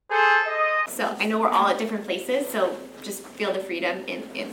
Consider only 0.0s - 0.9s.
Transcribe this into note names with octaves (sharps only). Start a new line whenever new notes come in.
G#4 A4 C5
D#5